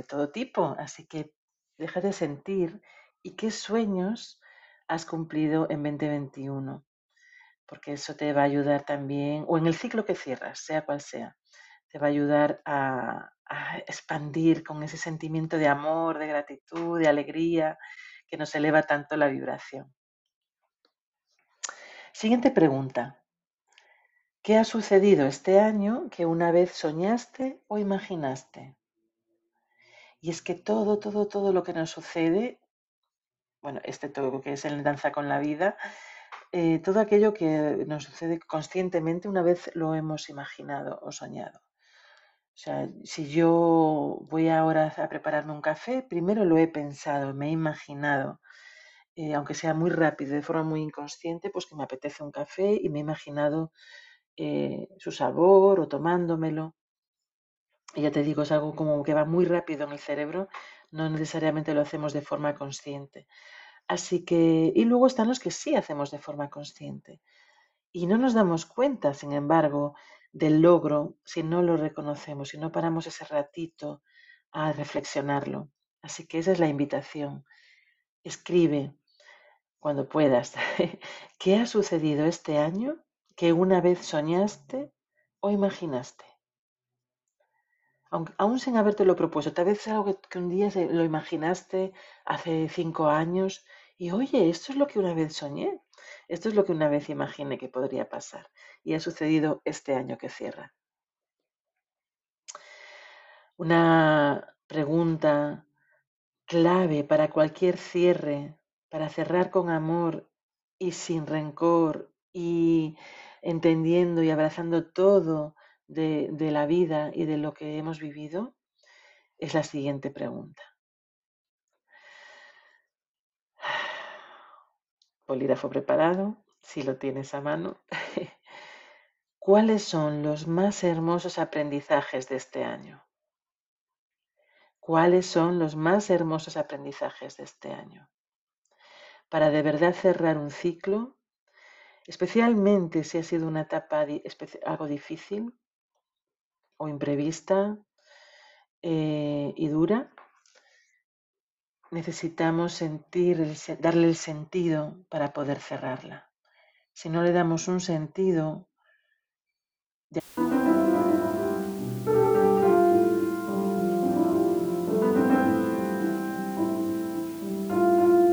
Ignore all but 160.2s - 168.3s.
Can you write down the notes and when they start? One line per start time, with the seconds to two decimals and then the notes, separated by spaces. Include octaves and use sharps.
160.37 E3 B3
160.51 C4
160.65 G3 E4
160.80 F4
160.93 A2 E4
161.08 E4
161.22 A2 E4
161.36 G4
161.49 G3
161.78 B2
162.06 B2 A4
162.14 G4
162.22 A4
162.34 G3 G4
162.57 G4
162.62 G3 F4
162.91 A2
163.18 A2
163.47 G3
163.75 F3
164.02 A2 C4
164.10 D4
164.17 E4
164.24 F4
164.31 A2 G4
164.60 F3
164.87 G3 A3
165.02 B3
165.15 A2 C4
165.30 C4
165.45 A2
165.73 G3
166.00 E3
166.29 G3
166.57 A2 E4
166.85 A2
167.14 E3
167.41 G3
167.70 A2 F4
167.98 A2 F4